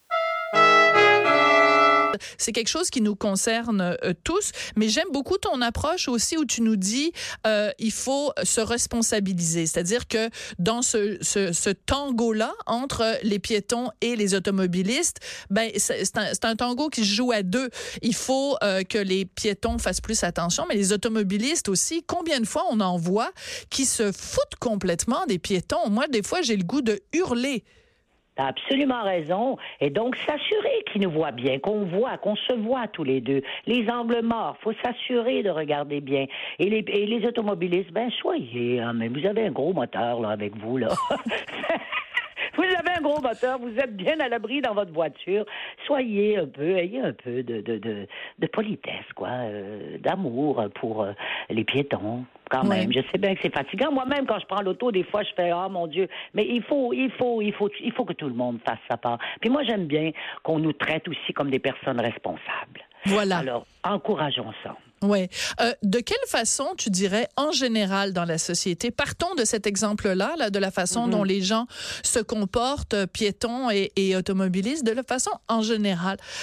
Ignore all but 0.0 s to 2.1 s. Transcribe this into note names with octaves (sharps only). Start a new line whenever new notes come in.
E5 F5
D#3 G#3 E5
A#2 G#4
C#3 D4 E5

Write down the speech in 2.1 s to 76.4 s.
C'est quelque chose qui nous concerne tous. Mais j'aime beaucoup ton approche aussi où tu nous dis il faut se responsabiliser, c'est-à-dire que dans ce, ce, ce tango là entre les piétons et les automobilistes, ben c'est un, un tango qui se joue Il faut euh, que les piétons fassent plus attention, mais les automobilistes aussi. Combien de fois on en voit qui se foutent complètement des piétons? Moi, des fois, j'ai le goût de hurler. T'as absolument raison. Et donc, s'assurer qu'ils nous voient bien, qu'on voit, qu'on se voit tous les deux. Les angles morts, faut s'assurer de regarder bien. Et les, et les automobilistes, ben, soyez, hein, mais vous avez un gros moteur, là, avec vous, là. vous avez un gros moteur, vous êtes bien à l'abri dans votre voiture. Soyez un peu, ayez un peu de, de, de, de politesse, quoi, euh, d'amour pour euh, les piétons. Quand même, je sais bien que c'est fatigant. Moi-même, quand je prends l'auto, des fois, je fais ah mon Dieu. Mais il faut, il faut, il faut, il faut que tout le monde fasse sa part. Puis moi, j'aime bien qu'on nous traite aussi comme des personnes responsables. Voilà. Alors, encourageons ça. Oui. Euh, de quelle façon, tu dirais, en général dans la société, partons de cet exemple-là, là, de la façon dont mhm. les gens se comportent, euh, piétons et, et, automobilistes, de la façon en général.